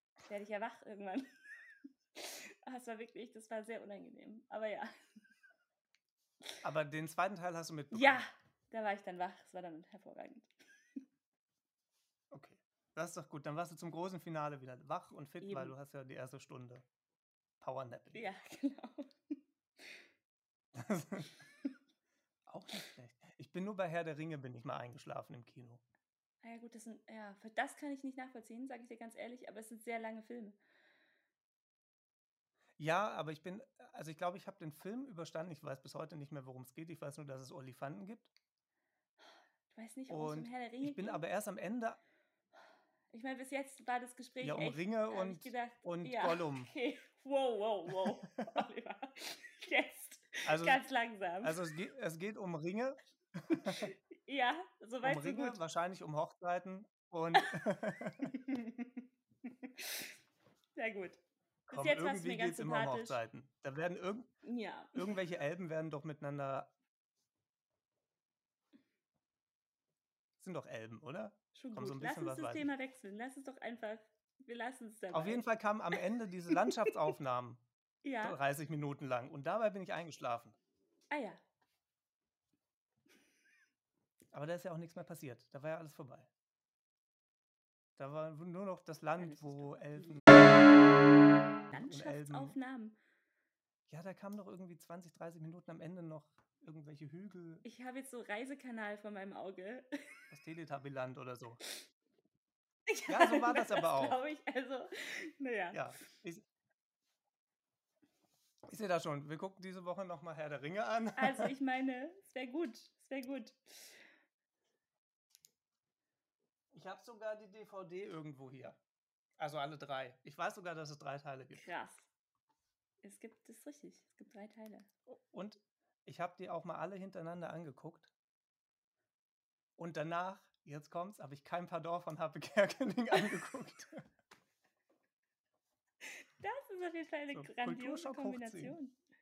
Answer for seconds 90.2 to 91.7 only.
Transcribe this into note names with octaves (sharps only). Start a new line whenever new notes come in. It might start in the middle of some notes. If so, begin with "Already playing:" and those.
D3 G#3 C#5 E5 F6 A6